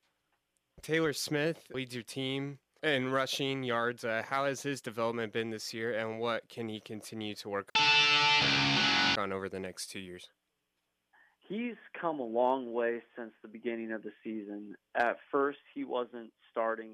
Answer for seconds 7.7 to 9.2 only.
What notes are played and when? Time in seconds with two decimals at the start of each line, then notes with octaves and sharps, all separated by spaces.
7.76 D4 A4
8.42 C#2
8.76 C#3 F#3